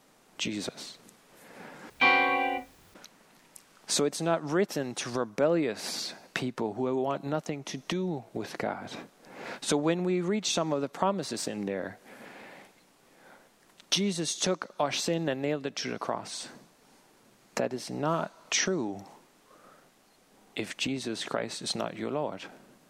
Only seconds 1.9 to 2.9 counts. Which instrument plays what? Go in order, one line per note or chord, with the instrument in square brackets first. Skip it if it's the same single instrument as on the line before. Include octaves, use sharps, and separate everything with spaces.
[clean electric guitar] C4 C#4 F#4 G4 B4 G5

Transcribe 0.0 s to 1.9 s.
Jesus.